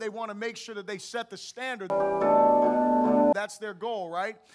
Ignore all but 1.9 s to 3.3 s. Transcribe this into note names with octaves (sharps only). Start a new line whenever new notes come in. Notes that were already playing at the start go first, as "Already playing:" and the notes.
Already playing: E3 G3 C#4
G4
B2 A3 D4 A4
B2 A3 D4
D3 A3 D4